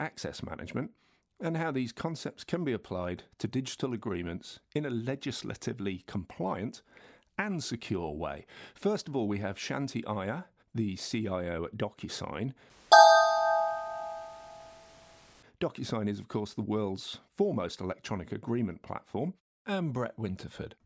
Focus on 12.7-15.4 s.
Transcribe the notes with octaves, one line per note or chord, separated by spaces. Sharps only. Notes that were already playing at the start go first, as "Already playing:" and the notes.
E5 F5 G#5 A5 D#6 G6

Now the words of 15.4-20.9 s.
DocuSign is, of course, the world's foremost electronic agreement platform. And Brett Winterford,